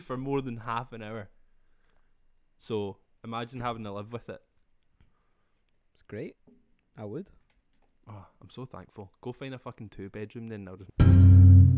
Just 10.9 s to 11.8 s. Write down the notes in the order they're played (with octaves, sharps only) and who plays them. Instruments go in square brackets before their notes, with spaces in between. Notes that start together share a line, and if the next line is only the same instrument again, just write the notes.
[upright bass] F#2 C3